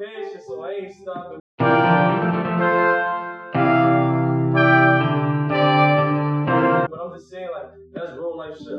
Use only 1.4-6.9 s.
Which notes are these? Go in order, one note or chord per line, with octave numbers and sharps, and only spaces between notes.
C3 E3 F4 A#4 D5 G5
D3 F3
E3 G3
F3 A3
F3 A3
F3 A3
F4 A4 C5
C3 E3 E4 G4 D5 F5
E4 G4 D5 G5
D3
D3 C4 G4 D5
D3
C3 E3 A#3 F4 C5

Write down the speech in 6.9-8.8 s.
But I'm just saying, like, that's real life shit.